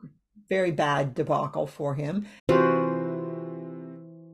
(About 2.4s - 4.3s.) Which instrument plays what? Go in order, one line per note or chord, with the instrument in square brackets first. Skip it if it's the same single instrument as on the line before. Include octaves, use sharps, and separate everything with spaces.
[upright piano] C3 C4 [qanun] E3 F4 F#4 [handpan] C5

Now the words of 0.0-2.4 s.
very bad debacle for him.